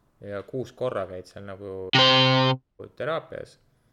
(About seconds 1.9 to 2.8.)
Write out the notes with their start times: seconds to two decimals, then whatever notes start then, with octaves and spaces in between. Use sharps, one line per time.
1.95 C3 C5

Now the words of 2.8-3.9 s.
teraapias.